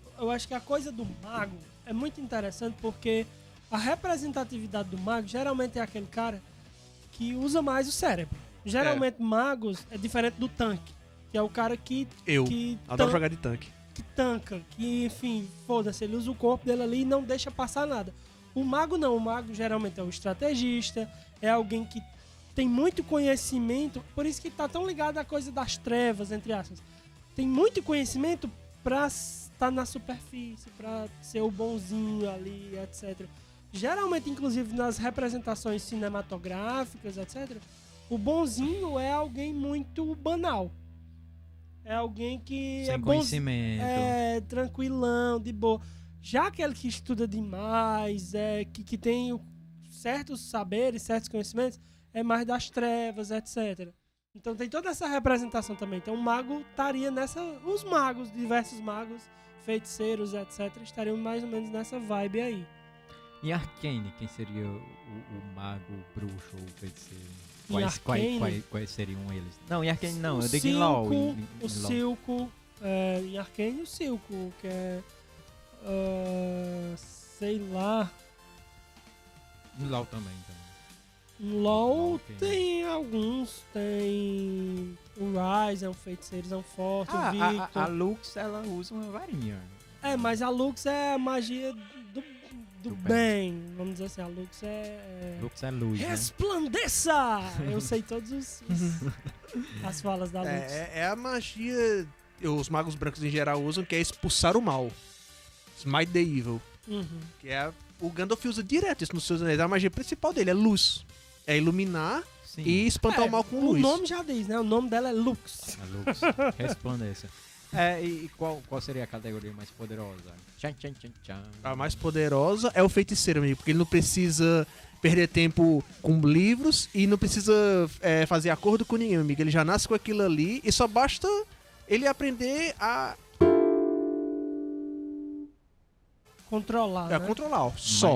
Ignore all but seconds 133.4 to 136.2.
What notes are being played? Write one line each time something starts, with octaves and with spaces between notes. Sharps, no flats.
D4 E4 F4 G4 A4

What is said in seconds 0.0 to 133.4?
eu acho que a coisa do mago é muito interessante porque a representatividade do mago geralmente é aquele cara que usa mais o cérebro. Geralmente magos é diferente do tanque, que é o cara que Eu que, adoro jogar de tanque. que tanca, que enfim, foda-se, ele usa o corpo dele ali e não deixa passar nada. O mago não, o mago geralmente é o estrategista, é alguém que tem muito conhecimento, por isso que tá tão ligado à coisa das trevas, entre aspas. Tem muito conhecimento pra estar na superfície, pra ser o bonzinho ali, etc. Geralmente, inclusive nas representações cinematográficas, etc., o bonzinho é alguém muito banal. É alguém que Sem é bonzinho. conhecimento. É, tranquilão, de boa. Já aquele que estuda demais, é, que, que tem certos saberes, certos conhecimentos, é mais das trevas, etc. Então tem toda essa representação também. Então o mago estaria nessa. Os magos, diversos magos, feiticeiros, etc., estariam mais ou menos nessa vibe aí. E Arcane, quem seria o, o mago, o bruxo ou o feiticeiro? Em Quais, quais, Arcane? quais, quais seriam eles? Não, em Arcane não, eu digo em LoL. Em- em- o em. Silco, é, em Arcane o Silco, que é. ah, sei lá. Em LoL também, também. No LoL LoL tem- tem alguns, tem. O Ryze é um feiticeirozão forte, Ah, o a, Victor. a, a Lux, ela usa uma varinha. É, mas a Lux é a magia do, do, Do bem. Vamos dizer assim, a Lux é. é... Lux é luz, né? Resplandeça! Eu sei todos os, os- as falas da Lux. É, é- é a magia. Os magos brancos em geral usam, que é expulsar o mal. Smite the Evil. Uhum. Que é. O Gandalf usa direto isso nos seus anéis. A magia principal dele é luz. É iluminar Sim. e espantar É, o mal com o luz. nome já diz, né? O nome dela é Lux. A Lux, resplandeça. É, e, e qual, qual seria a categoria mais poderosa? Tchan, tchan, tchan, tchan. A mais poderosa é o feiticeiro, amigo, porque ele não precisa perder tempo com livros e não precisa é, fazer acordo com ninguém, amigo. Ele já nasce com aquilo ali e só basta ele aprender a,